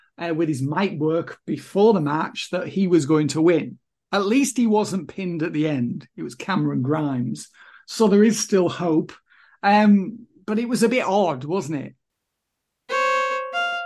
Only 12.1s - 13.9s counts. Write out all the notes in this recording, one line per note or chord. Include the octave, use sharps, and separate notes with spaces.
C5 C#5
F5